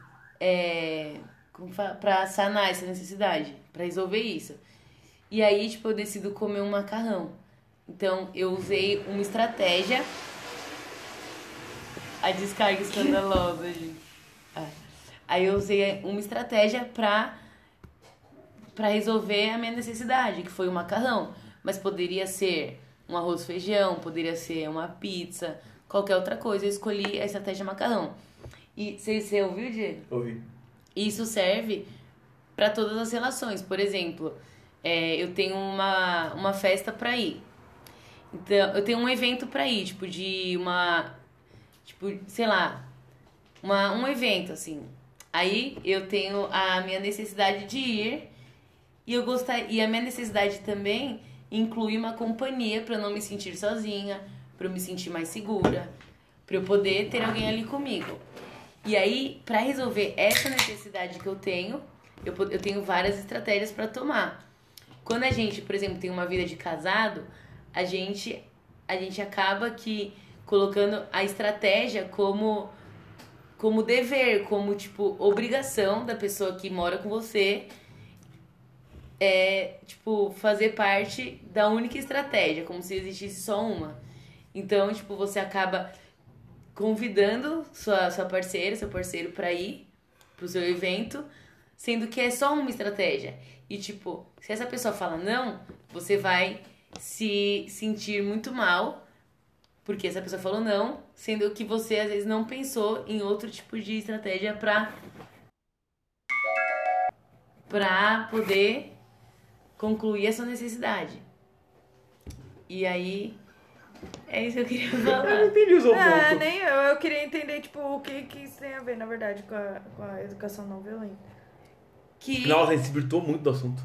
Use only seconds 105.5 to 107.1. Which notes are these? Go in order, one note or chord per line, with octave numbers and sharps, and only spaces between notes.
D6 C7 C#7
C#5 E5 F#5
F6 G#6 B6 C#7 E7
D#5 E5 G#6 B6
F#5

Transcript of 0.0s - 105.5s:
é, pra sanar essa necessidade, pra resolver isso. E aí, tipo, eu decido comer um macarrão. Então, eu usei uma estratégia. A descarga escandalosa, gente. Ah. Aí eu usei uma estratégia pra, pra resolver a minha necessidade, que foi o macarrão. Mas poderia ser um arroz feijão, poderia ser uma pizza, qualquer outra coisa. Eu escolhi a estratégia macarrão. E você, você ouviu, Diego? Ouvi. Isso serve para todas as relações. Por exemplo, é, eu tenho uma, uma festa para ir. Então, eu tenho um evento para ir, tipo, de uma. Tipo, sei lá, uma, um evento, assim. Aí eu tenho a minha necessidade de ir e eu gostar e a minha necessidade também inclui uma companhia para não me sentir sozinha, para eu me sentir mais segura, para eu poder ter alguém ali comigo. E aí, para resolver essa necessidade que eu tenho, eu, eu tenho várias estratégias para tomar. Quando a gente, por exemplo, tem uma vida de casado, a gente a gente acaba que colocando a estratégia como como dever, como tipo obrigação da pessoa que mora com você é, tipo, fazer parte da única estratégia, como se existisse só uma. Então, tipo, você acaba convidando sua, sua parceira, seu parceiro pra ir pro seu evento, sendo que é só uma estratégia. E, tipo, se essa pessoa fala não, você vai se sentir muito mal, porque essa pessoa falou não, sendo que você às vezes não pensou em outro tipo de estratégia pra,